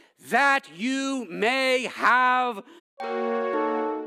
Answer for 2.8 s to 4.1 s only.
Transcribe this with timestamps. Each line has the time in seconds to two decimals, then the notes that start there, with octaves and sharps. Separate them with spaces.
3.00 A#3 F#4 A#4 C#5 G5
3.53 D#4 A4